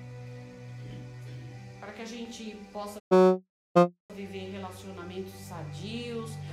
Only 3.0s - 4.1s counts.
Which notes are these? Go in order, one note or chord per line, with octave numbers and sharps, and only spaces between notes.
F#3
F3